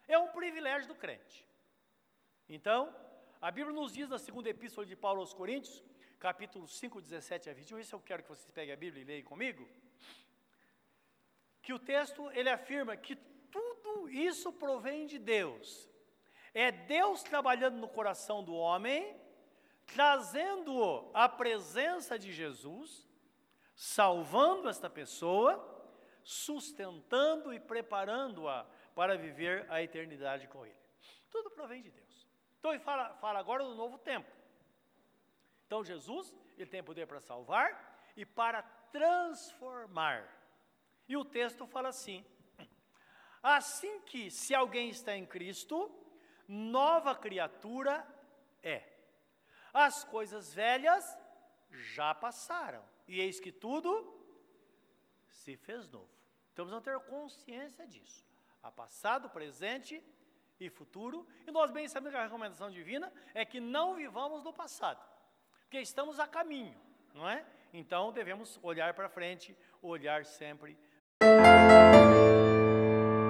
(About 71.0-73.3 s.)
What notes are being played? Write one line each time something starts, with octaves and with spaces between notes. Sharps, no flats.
A3 E5
F2
F5
A3
E5
F2
A2 D5
A3